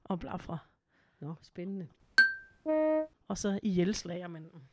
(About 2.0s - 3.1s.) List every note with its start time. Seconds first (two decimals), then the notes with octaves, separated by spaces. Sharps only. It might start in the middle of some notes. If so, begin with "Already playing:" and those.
2.18 G6
2.67 D#4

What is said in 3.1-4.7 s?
Og så ihjelslager man dem.